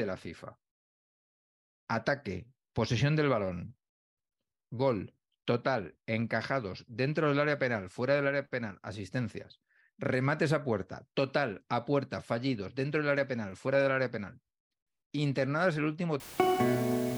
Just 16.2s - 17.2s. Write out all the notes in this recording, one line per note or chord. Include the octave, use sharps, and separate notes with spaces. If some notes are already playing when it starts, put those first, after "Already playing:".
F#4
B2 A3